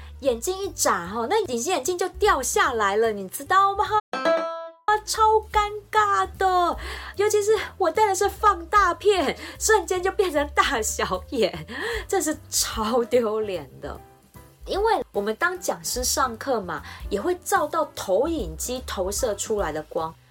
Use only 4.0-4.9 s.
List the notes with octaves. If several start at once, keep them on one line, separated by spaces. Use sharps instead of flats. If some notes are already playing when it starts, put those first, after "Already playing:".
C4
E4
E4